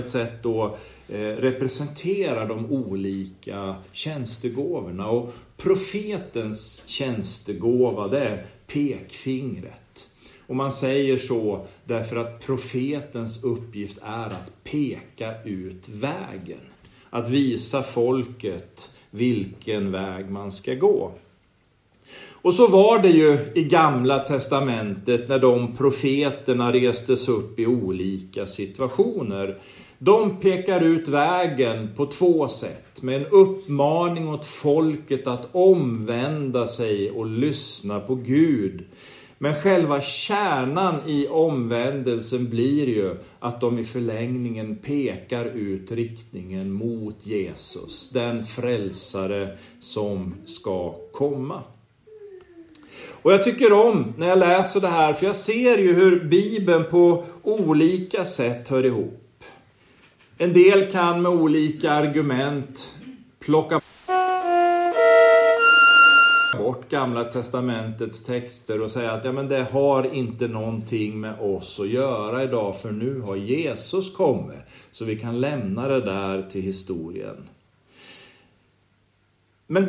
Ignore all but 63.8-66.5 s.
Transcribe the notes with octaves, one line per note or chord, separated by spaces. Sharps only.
F#4
F4
A#4 E5
F6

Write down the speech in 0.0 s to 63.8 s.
ett sätt då eh, Eh, representerar de olika tjänstegåvorna. Och profetens tjänstegåva, det är pekfingret. Och man säger så därför att profetens uppgift är att peka ut vägen. Att visa folket vilken väg man ska gå. Och så var det ju i gamla testamentet när de profeterna restes upp i olika situationer. De pekar ut vägen på två sätt. Med en uppmaning åt folket att omvända sig och lyssna på Gud. Men själva kärnan i omvändelsen blir ju att de i förlängningen pekar ut riktningen mot Jesus, den frälsare som ska komma. Och jag tycker om när jag läser det här, för jag ser ju hur Bibeln på olika sätt hör ihop. En del kan med olika argument plocka